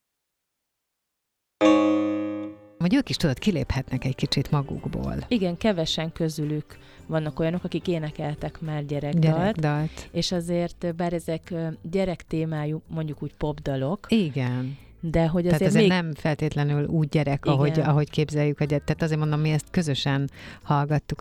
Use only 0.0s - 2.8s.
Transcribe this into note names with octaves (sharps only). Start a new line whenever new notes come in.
G#2 C#5